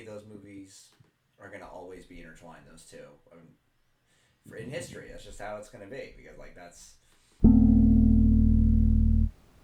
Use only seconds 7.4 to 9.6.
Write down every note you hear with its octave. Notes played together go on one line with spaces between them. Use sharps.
D#1 A3 B3 C4